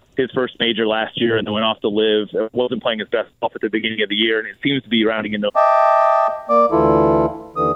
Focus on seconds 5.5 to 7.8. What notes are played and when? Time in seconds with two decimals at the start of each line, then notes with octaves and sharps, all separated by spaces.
5.56 D#5 E5 G5 A5 D6
6.49 A#3 D5 D6
6.71 D2 E3 E4 F4 A4
7.56 D#2 D3 E3 D#6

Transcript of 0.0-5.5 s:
his first major last year and then went off to LIV, wasn't playing his best golf at the beginning of the year, and it seems to be rounding into a